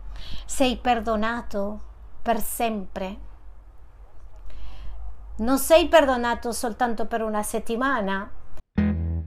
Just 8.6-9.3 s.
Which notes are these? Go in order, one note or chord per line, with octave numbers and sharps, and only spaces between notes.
E2 G#3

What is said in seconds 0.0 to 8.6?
Sei perdonato per sempre. Non sei perdonato soltanto per una settimana,